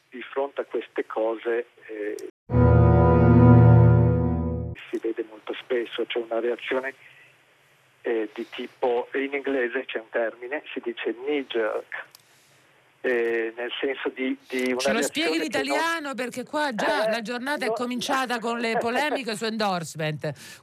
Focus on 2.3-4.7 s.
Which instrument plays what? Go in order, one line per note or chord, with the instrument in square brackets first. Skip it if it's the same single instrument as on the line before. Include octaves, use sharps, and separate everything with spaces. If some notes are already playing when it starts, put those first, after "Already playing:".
[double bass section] E2 A#2 B3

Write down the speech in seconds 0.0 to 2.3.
di fronte a queste cose eh,